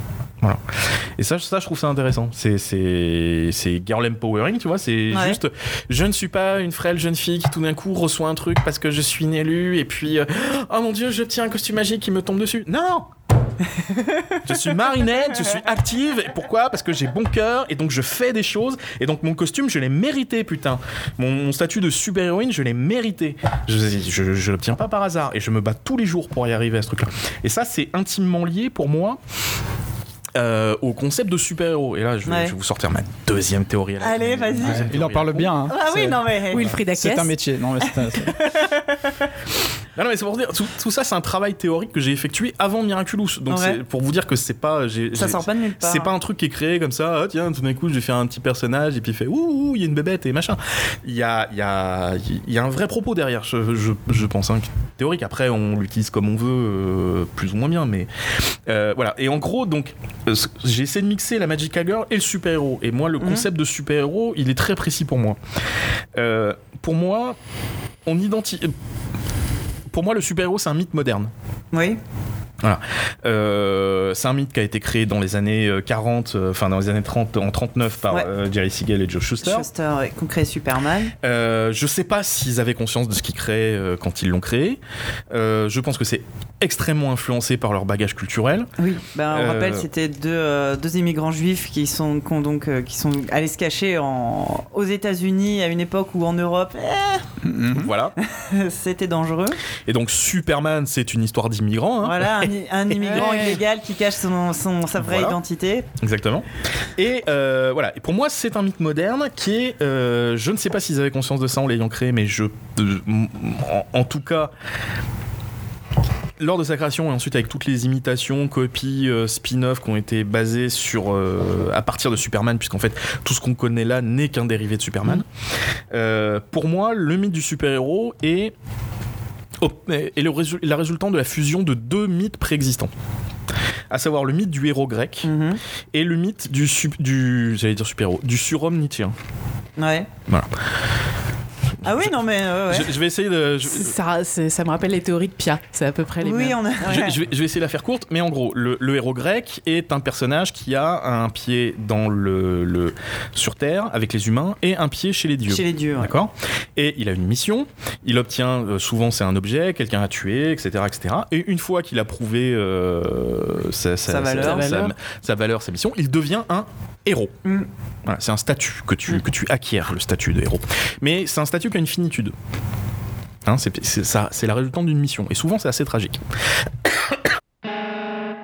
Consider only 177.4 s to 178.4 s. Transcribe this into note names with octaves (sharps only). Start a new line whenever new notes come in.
A3 G#4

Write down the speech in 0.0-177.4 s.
Voilà. Et ça, ça, je trouve ça intéressant. C'est, c'est, c'est girl empowering, tu vois. C'est Ouais. juste, je ne suis pas une frêle jeune fille qui tout d'un coup reçoit un truc parce que je suis une élue et puis, euh, oh mon dieu, je tiens un costume magique qui me tombe dessus. Non! Je suis marinette, je suis active. Et pourquoi? Parce que j'ai bon cœur et donc je fais des choses. Et donc mon costume, je l'ai mérité, putain. Mon, mon statut de super-héroïne, je l'ai mérité. Je, je, je l'obtiens pas par hasard. Et je me bats tous les jours pour y arriver à ce truc-là. Et ça, c'est intimement lié pour moi. euh, au concept de super-héros. Et là, je vais, Ouais. je vais vous sortir ma deuxième théorie. à la- Allez, vas-y. Il en parle bien. hein. Ah oui, non mais. Wilfried C'est un métier. Non, mais c'est un- c'est- Non, non, mais c'est pour dire, tout, tout ça, c'est un travail théorique que j'ai effectué avant Miraculous. Donc, Ouais. c'est pour vous dire que c'est pas. Ça sort pas de nulle part. C'est pas un truc qui est créé comme ça, ah, tiens, tout d'un coup, je vais faire un petit personnage et puis il fait ouh, il y a une bébête et machin. Il y a, il y, a, il y a un vrai propos derrière, je, je, je pense, hein, théorique. Après, on l'utilise comme on veut, euh, plus ou moins bien, mais euh, voilà. Et en gros, donc, euh, j'ai essayé de mixer la Magic Girl et le super-héros. Et moi, le Mhm. concept de super-héros, il est très précis pour moi. Euh, pour moi, on identifie. Pour moi, le super-héros, c'est un mythe moderne. Oui. Euh, c'est un mythe qui a été créé dans les années euh, 40, euh, enfin dans les années 30, en 39 par Ouais. euh, Jerry Siegel et Joe Shuster. Schuster, ouais, crée Superman. Euh, je sais pas s'ils avaient conscience de ce qu'ils créaient euh, quand ils l'ont créé. Euh, je pense que c'est extrêmement influencé par leur bagage culturel. Oui. Ben, on Euh, rappelle, c'était deux, euh, deux immigrants juifs qui sont, qui ont donc, euh, qui sont allés se cacher en, aux États-Unis à une époque où en Europe, Mhm. Voilà. eh, c'était dangereux. Et donc Superman, c'est une histoire d'immigrants. hein. Voilà, un un immigrant Ouais. illégal qui cache son, son- sa vraie Voilà. identité. Exactement. Et euh, voilà. Et pour moi, c'est un mythe moderne qui est. euh, je ne sais pas s'ils avaient conscience de ça en l'ayant créé, mais je. euh, en, en tout cas. Lors de sa création et ensuite avec toutes les imitations, copies, euh, spin-off qui ont été basées sur euh, à partir de Superman, puisqu'en fait tout ce qu'on connaît là n'est qu'un dérivé de Superman. Euh, pour moi, le mythe du super-héros est, est le la résultante de la fusion de deux mythes préexistants, à savoir le mythe du héros grec Mhm. et le mythe du, sup- du j'allais dire super-héros, du surhomme nietzschéen. Ouais. Voilà. Ah oui, non, mais. ouais. Je, je vais essayer de. je- Ça, ça me rappelle les théories de Pia. C'est à peu près les Oui, mêmes. on a. je, je vais, je vais essayer de la faire courte, mais en gros, le, le héros grec est un personnage qui a un pied dans le, le- sur Terre avec les humains et un pied chez les dieux. Chez les dieux. ouais. D'accord? Et il a une mission. Il obtient, euh, souvent c'est un objet, quelqu'un à tuer, etc. etc. Et une fois qu'il a prouvé euh, sa, Sa valeur. sa, Sa valeur. sa valeur, sa mission, il devient un héros. Mm. Voilà, c'est un statut que tu, Mm. que tu acquiers, le statut de héros. Mais c'est un statut a une finitude. Hein, c'est c'est ça, c'est la résultante d'une mission. Et souvent, c'est assez tragique.